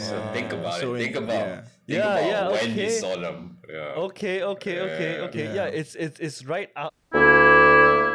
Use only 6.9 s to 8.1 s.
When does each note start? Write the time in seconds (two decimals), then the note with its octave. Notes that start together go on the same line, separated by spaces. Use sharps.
7.14 D2 A#3 E4